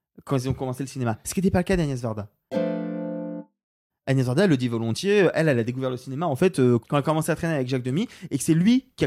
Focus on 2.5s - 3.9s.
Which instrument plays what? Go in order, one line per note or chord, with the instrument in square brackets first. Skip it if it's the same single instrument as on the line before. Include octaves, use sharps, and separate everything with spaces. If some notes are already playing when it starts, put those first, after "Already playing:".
[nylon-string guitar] F3 A3 D4 B4 C5 E5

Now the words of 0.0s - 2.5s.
quand ils ont commencé le cinéma. Ce qui n'était pas le cas d'Agnès Varda.